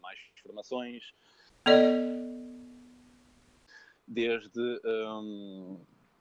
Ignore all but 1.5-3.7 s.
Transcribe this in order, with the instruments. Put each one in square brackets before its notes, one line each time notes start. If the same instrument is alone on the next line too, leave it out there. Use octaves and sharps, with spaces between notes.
[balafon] B3 A4 D5 D#5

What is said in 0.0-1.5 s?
mais formações,